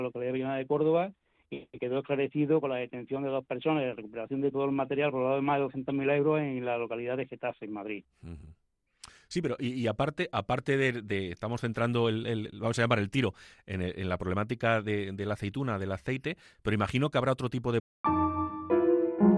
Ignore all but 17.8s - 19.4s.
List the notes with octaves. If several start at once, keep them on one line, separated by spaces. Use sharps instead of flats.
F2 D#4 A5 D6
E4 F4 B4
F#3 G#3 F4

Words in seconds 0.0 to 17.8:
localidad de Córdoba, y quedó esclarecido con la detención de dos personas y la recuperación de todo el material robado de más de 200.000 euros en la localidad de Getafe, en Madrid. Sí, pero y, aparte, aparte de, estamos centrando el, vamos a llamar el tiro en, la problemática de, la aceituna, del aceite, pero imagino que habrá otro tipo de